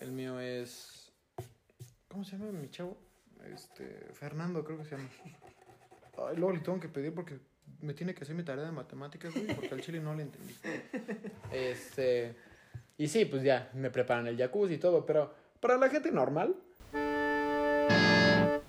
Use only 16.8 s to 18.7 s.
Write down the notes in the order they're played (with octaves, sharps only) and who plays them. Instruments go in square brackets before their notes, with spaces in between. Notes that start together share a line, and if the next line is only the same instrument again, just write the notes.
[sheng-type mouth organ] D4 A4 D5
[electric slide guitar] A2 F3 G3 [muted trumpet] G#4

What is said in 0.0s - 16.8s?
El mío es. ¿Cómo se llama mi chavo? Este. Fernando, creo que se llama. Ay, luego le tengo que pedir porque me tiene que hacer mi tarea de matemáticas, güey, porque al chile no le entendí. Este. Y sí, pues ya, me preparan el jacuzzi y todo, pero para la gente normal,